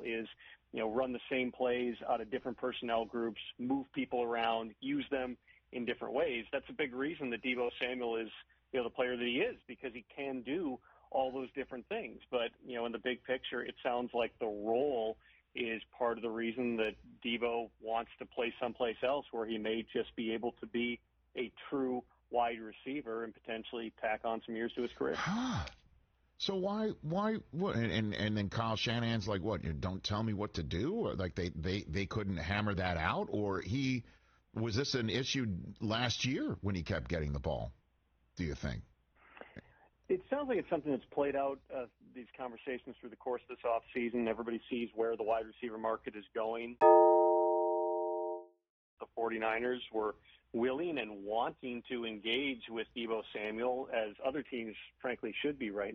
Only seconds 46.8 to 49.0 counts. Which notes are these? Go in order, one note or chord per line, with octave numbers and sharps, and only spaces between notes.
F4 A4 D#5 G5 A#5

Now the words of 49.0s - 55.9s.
The 49ers were willing and wanting to engage with Deebo Samuel, as other teams, frankly, should be right